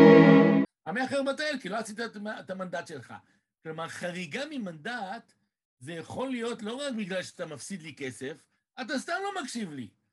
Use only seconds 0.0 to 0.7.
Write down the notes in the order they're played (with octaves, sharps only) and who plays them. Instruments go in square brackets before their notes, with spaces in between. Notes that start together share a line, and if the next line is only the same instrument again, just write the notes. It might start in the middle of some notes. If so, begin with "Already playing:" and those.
Already playing: [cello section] E3 G#3 C#4 A#4